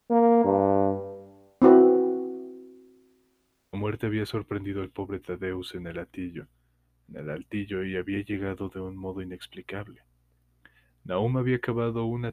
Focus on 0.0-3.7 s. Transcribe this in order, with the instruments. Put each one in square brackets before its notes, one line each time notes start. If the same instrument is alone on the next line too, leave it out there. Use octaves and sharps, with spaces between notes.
[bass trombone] A#3
G2
[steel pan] C4 E4 F#4 B4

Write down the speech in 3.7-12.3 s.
muerte había sorprendido al pobre Tadeus en el altillo, en el altillo y había llegado de un modo inexplicable. Naum había cavado una